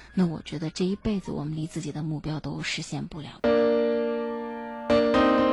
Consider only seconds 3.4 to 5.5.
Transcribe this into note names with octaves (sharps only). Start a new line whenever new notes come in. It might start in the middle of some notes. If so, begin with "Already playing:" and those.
A#3 D4
A#3 D4
C4 D#4
C4